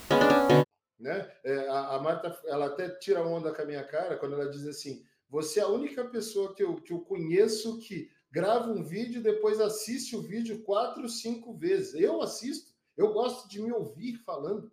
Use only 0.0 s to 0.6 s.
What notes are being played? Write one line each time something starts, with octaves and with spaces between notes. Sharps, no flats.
G#3 B3 C#4
D4
C#4
B2 D3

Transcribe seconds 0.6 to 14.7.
Né? É, a, a Marta, ela até tira onda com a minha cara quando ela diz assim: você é a única pessoa que eu, que eu conheço que grava um vídeo e depois assiste o vídeo quatro, cinco vezes. Eu assisto, eu gosto de me ouvir falando.